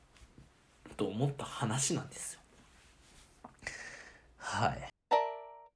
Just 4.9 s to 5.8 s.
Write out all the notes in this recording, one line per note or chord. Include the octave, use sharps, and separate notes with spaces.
A#4 D5 E5 A5 A#5